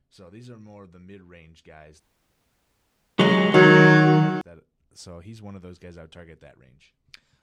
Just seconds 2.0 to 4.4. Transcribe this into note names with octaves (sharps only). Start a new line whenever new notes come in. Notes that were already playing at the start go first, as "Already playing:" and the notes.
F#3 G#3
D#3 F#3